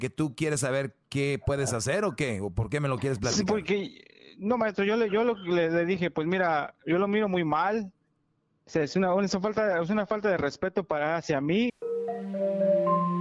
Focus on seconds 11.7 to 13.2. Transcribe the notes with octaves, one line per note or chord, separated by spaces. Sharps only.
G3 A#4
F5
F3 D5
D5
F3 C6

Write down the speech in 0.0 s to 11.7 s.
que tú quieres saber qué puedes hacer o qué, o por qué me lo quieres Sí, platicar. porque, no, maestro, yo le, yo lo- le, le dije, pues mira, yo lo miro muy mal. O sea, es una, es una falta, es una falta de respeto para hacia mí